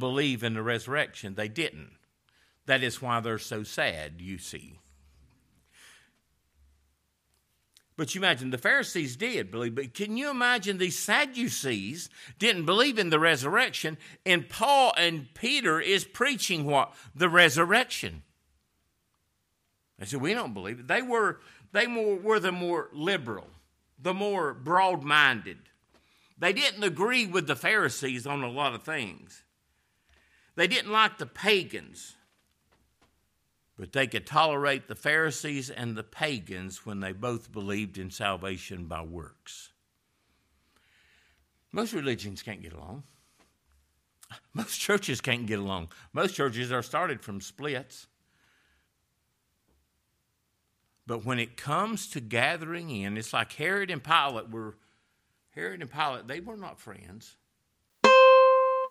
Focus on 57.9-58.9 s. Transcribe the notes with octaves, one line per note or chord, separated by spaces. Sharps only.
C5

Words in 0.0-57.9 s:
believe in the resurrection. They didn't. That is why they're so sad, you see. But you imagine the Pharisees did believe. But can you imagine the Sadducees didn't believe in the resurrection, and Paul and Peter is preaching what? The resurrection. They said, We don't believe it. They were, they more, were the more liberal, the more broad minded they didn't agree with the Pharisees on a lot of things. They didn't like the pagans, but they could tolerate the Pharisees and the pagans when they both believed in salvation by works. Most religions can't get along. Most churches can't get along. Most churches are started from splits. But when it comes to gathering in, it's like Herod and Pilate were Herod and Pilate, they were not friends.